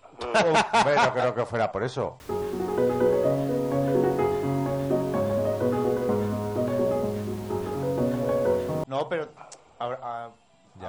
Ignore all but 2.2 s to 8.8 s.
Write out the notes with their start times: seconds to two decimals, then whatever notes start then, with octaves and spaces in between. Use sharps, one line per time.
2.29 F#2 G#4
2.53 F#3
2.60 F#4
2.68 G#4
2.77 B2 B4
2.89 G#4
3.00 F#3 B4
3.12 C#5
3.24 C#3 D#5
3.48 B3
3.71 C#3 C#5
3.88 B4
3.95 F#3
4.03 F#4
4.19 F#2 G#4
4.43 C#3
4.66 C#3 C#5
4.90 F#3 D#5
5.14 G#2 C#5
5.29 C#5
5.37 G#3
5.45 D#5
5.60 B2 B4
5.72 G#4
5.84 B3 F#4
5.96 B4
6.09 G#2
6.32 G#3
6.55 B2 D#5
6.68 C#5
6.79 F#3 C#5
6.91 G#4
7.03 G#2
7.27 F#3
7.50 F#2 G#4
7.66 G#4
7.74 C#3
7.82 B4
7.97 B2 C#5
8.14 C#5
8.22 B3
8.29 C#5
8.45 F#2 B4
8.68 D#3